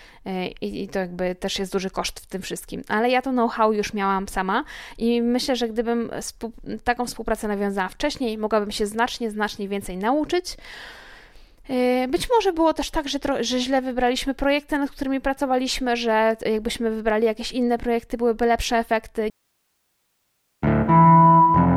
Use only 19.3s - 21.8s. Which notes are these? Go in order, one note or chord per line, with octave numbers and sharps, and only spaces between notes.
D2 A2
E3 B5
F1 F2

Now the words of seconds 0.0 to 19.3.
E, I to jakby też jest duży koszt w tym wszystkim. Ale ja to know-how już miałam sama i myślę, że gdybym taką współpracę nawiązała wcześniej, mogłabym się znacznie, znacznie więcej nauczyć. E, być może było też tak, że, że źle wybraliśmy projekty, nad którymi pracowaliśmy, że jakbyśmy wybrali jakieś inne projekty, byłyby lepsze efekty.